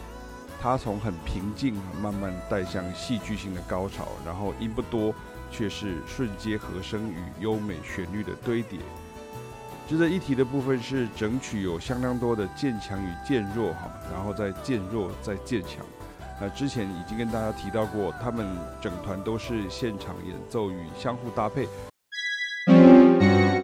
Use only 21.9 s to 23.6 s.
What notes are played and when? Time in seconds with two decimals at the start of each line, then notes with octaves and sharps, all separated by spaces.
22.12 G#6 B6
22.67 F3 G3 C4 C#4
23.20 G2 F#4 A#6 C#7